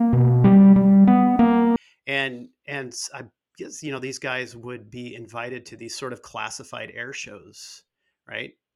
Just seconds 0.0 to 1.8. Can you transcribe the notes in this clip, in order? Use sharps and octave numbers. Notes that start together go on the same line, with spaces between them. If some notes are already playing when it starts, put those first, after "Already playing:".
Already playing: A#3
B2
G3
G3
B3
A#3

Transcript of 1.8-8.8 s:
And and I guess you know these guys would be invited to these sort of classified air shows, right?